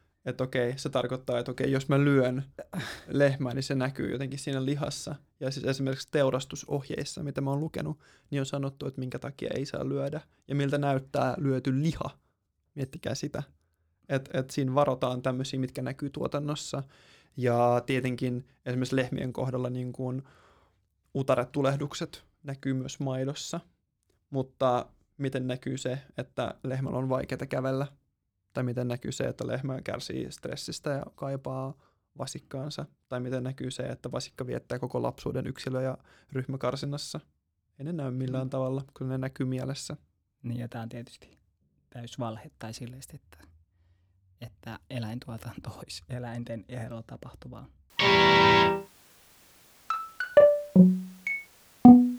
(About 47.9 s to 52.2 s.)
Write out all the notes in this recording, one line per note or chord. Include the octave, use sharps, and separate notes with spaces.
E2 G3 E4 C#5 A#5
E6
F#6
D5
F#3
C#7
B3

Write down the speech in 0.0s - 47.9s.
että okei, se tarkoittaa, että okei, jos mä lyön lehmää, niin se näkyy jotenkin siinä lihassa. Ja siis esimerkiksi teurastusohjeissa, mitä mä oon lukenut, niin on sanottu, että minkä takia ei saa lyödä ja miltä näyttää lyöty liha. Miettikää sitä. Että et siinä varotaan tämmöisiä, mitkä näkyy tuotannossa. Ja tietenkin esimerkiksi lehmien kohdalla niin kuin utaretulehdukset näkyy myös maidossa. Mutta miten näkyy se, että lehmällä on vaikeaa kävellä tai miten näkyy se, että lehmä kärsii stressistä ja kaipaa vasikkaansa, tai miten näkyy se, että vasikka viettää koko lapsuuden yksilö- ja ryhmäkarsinnassa. Ei ne näy millään mm. tavalla, kun ne näkyy mielessä. Niin, ja tämä on tietysti täys valhe tai silleen, että, että eläintuotanto olisi eläinten ehdolla tapahtuvaa.